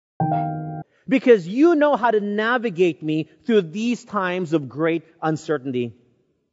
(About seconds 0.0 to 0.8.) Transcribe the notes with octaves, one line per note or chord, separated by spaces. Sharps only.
D#3 G5
F5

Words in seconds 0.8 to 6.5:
because you know how to navigate me through these times of great uncertainty?